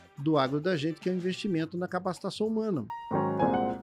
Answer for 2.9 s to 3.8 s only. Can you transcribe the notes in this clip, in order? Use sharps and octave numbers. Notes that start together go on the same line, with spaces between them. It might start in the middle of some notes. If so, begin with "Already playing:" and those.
Already playing: A#5
G#2 D#3 F#3 C#4
C2 A#2 G#3 C4 G#5
F#5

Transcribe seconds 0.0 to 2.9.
do agro da gente, que é o investimento na capacitação humana.